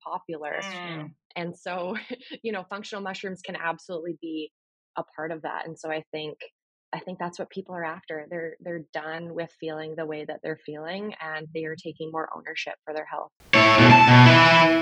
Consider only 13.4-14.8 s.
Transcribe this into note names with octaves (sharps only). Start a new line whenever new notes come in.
E4 C#5
B2 A3
A5
B2
E4 B4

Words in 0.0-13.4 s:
popular. Mm. And so, you know, functional mushrooms can absolutely be a part of that. And so I think I think that's what people are after. They're they're done with feeling the way that they're feeling and they are taking more ownership for their health.